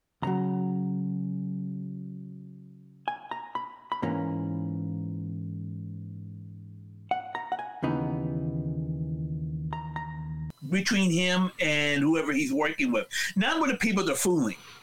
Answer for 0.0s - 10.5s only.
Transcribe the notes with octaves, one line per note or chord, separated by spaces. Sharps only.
D#2 C#3 F#3 A#5
G#5
A#5
B5
B5
G#2 E3 A#3 C#4 A#5
F#5
A#5
F#5
G#5
D#2 C#3 E3 B3 D#4
A#5
A#5